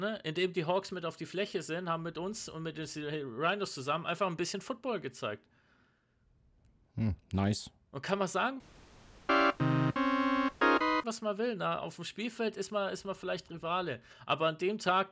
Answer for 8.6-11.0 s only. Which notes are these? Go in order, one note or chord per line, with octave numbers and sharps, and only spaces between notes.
C#4 E4 G4 D5 F5 C6
C3 D#3
C4 C#4
C#4 D#4 F4 G#4 A#4 C5
D#4 B4 C6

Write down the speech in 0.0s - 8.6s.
ne? in dem die Hawks mit auf die Fläche sind, haben mit uns und mit den Rhinos zusammen einfach ein bisschen Football gezeigt. Hm, nice. Und kann man sagen,